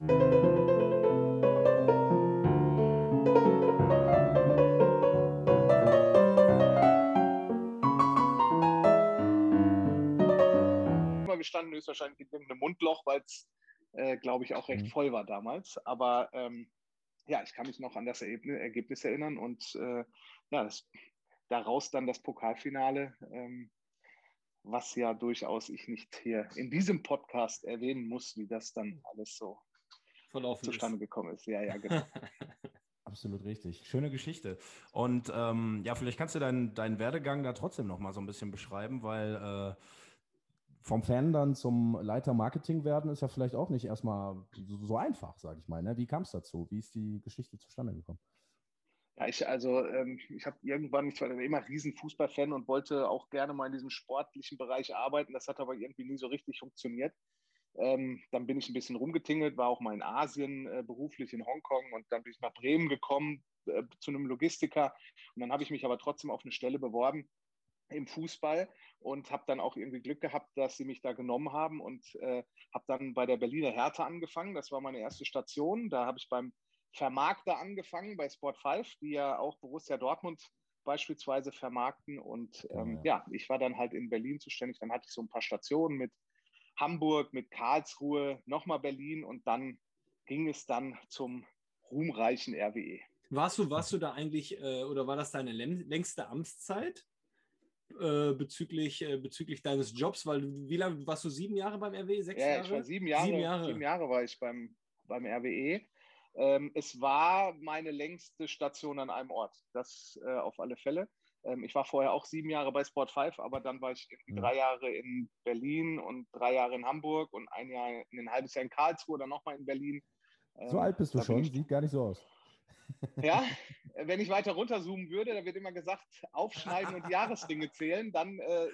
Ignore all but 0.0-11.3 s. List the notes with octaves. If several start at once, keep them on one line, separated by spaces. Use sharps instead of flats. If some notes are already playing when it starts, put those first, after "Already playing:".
Already playing: D#2
C3 B4
C5
B4
F3 C5
B4
C5
A3 B4
C5
A4 B4
C3
G#3 B4 C#5
C#5
C5 D5
C3
A#4
F3
D2
A3
C#3
B4
A#4
F#3 A4
B4
A#4
C#2
C#5 D#5
F5
D2 D5 E5
C5 D5
D3 D5
B4 C#5
F#3 A#4 C5
B4 C#5
D2
C2 B4 C#5
D5 E5
A#2
D5
C#5 D#5
G3 C5 D5
C5 D5
C2
C#5 D#5
F5
C#4 E5 F#5
F#3 F5 G5
A#3
C#3 B5 C#6
B5 C#6
B3 B5 C#6
A#5 C6
E3
G#5 A#5
G#3 D5 E5
G#2
G2
D3
F#3 D#5
D5
C#5 D#5
G2
E2